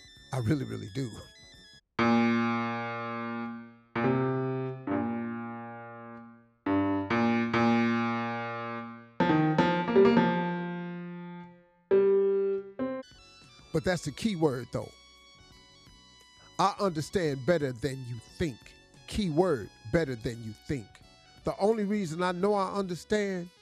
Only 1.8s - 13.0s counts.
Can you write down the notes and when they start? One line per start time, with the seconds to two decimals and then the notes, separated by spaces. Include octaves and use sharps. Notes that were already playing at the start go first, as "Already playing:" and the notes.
1.99 A#2
3.96 A#2
4.04 C3
4.87 G2
4.91 A#2
6.66 G2
7.10 A#2
7.54 A#2
9.20 F3
9.29 D#3
9.58 F3
9.88 A#3
9.96 G3
10.05 A#3
10.17 F3
11.91 G3
12.79 C4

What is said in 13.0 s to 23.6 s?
But that's the key word, though. I understand better than you think. Key word, better than you think. The only reason I know I understand